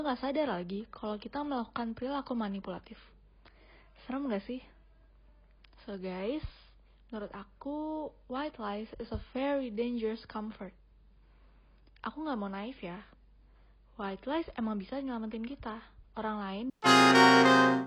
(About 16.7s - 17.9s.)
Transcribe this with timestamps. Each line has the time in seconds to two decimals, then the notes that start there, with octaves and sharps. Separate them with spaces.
16.83 C3 F#3 A#3 F4 G#4
17.13 F#4 A#4
17.43 G#4 C5